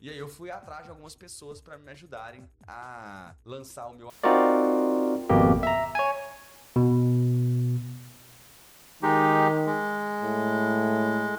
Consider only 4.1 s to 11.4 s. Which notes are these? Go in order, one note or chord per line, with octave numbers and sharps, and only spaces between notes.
C4 D#4 F4 F#4 A#4 D5
G#1 F2 B2 A#3 G4
E5 A#5
C#5 G#5
B2
D#3 G#3 D#4 G4
G#3
A2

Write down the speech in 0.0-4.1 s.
E aí eu fui atrás de algumas pessoas para me ajudarem a lançar o meu